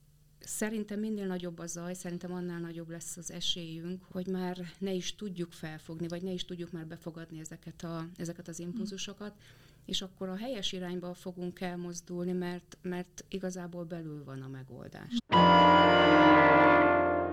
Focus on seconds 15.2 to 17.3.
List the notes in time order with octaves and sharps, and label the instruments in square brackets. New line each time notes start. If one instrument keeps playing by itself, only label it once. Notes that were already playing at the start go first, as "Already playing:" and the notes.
[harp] F2 B4 [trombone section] C3 D4 F4 [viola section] D#3 [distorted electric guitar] B5
[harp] A5 C#6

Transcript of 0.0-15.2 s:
Szerintem minél nagyobb a zaj, szerintem annál nagyobb lesz az esélyünk, hogy már ne is tudjuk felfogni, vagy ne is tudjuk már befogadni ezeket, a, ezeket az impulzusokat, és akkor a helyes irányba fogunk elmozdulni, mert, mert igazából belül van a megoldás.